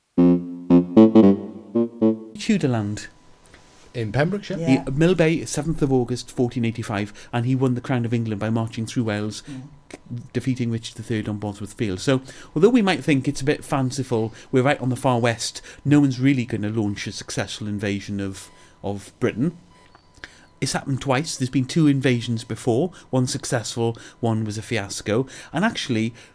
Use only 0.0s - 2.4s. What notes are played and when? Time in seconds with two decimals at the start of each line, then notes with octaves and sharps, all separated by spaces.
0.18 F2
0.70 F2
0.96 A2
1.15 A2
1.23 G2
1.75 A#2
2.01 A2